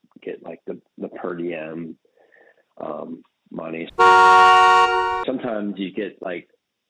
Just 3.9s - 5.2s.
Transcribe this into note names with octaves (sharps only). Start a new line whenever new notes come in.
F#4 A#4